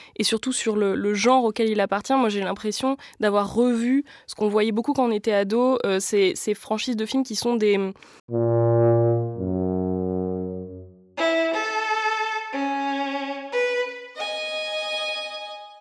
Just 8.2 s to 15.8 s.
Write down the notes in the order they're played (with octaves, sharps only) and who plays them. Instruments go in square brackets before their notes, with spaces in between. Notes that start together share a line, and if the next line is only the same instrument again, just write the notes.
[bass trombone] A#2
F#2
[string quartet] E4
A4
C#4
B4
[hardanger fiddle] D#5 G#5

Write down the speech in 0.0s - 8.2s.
surtout sur le, genre auquel il appartient, moi j'ai l'impression d'avoir revu ce qu'on voyait beaucoup quand on était ado, euh, ces, franchises de films qui sont des,